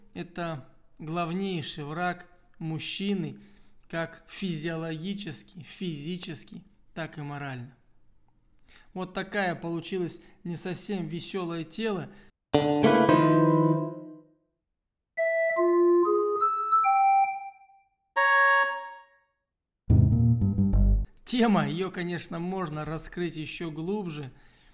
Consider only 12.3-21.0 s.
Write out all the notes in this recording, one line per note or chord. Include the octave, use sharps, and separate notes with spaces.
D3
C#3 A3 A#3 E4 B4
D#3 F3 D#4 E4 B4 C5
E5
F4
G#4
E6
G5
C#5 A#5
E2 G#2 C3
A#2
G2
G2
G1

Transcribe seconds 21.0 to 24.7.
Тема, ее, конечно, можно раскрыть еще глубже,